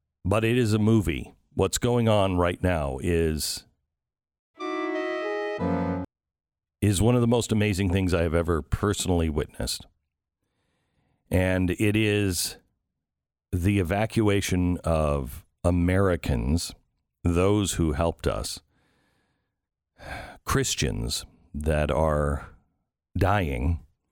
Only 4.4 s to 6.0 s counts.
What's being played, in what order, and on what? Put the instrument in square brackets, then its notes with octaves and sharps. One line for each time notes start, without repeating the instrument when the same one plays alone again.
[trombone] D#4 [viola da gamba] E4 [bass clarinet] F#4 [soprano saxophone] D6
[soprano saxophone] D#5
[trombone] G#4
[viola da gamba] F#2 [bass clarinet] F3 [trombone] A#3 [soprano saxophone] B4